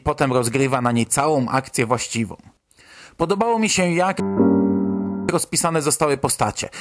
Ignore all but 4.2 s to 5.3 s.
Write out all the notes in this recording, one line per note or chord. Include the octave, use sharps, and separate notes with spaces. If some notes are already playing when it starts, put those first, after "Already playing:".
Already playing: G2 G3
G2 G3 A#3 C#4